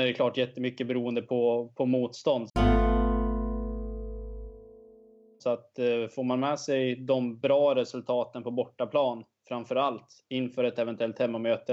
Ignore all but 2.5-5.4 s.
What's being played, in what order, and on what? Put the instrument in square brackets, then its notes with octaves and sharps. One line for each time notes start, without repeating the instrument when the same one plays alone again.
[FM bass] G#1 [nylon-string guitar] A3 B3 F4